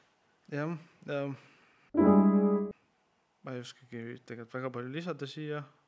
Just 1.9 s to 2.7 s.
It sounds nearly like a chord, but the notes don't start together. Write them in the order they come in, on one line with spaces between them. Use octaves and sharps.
D4 E4 G#3 G3 G#4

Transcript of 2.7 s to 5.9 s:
ma ei oskagi tegelikult väga palju lisada siia,